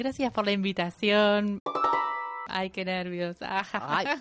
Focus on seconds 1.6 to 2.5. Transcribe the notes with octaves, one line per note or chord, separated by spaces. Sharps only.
D6
E6
A#5
B5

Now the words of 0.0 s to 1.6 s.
gracias por la invitación.